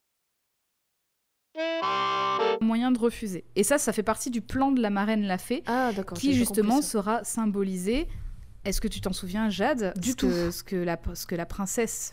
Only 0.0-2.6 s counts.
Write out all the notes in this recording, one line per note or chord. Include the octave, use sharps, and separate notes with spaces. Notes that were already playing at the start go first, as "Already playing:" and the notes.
E4
G3 C6 D6
G3 A#3 A4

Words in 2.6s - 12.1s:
moyen de refuser. Et ça, ça fait partie du plan de la marraine la fée, Ah, qui justement sera symbolisé. Est-ce que tu t'en souviens, Jade Du ce tout. Que, ce, que la, ce que la princesse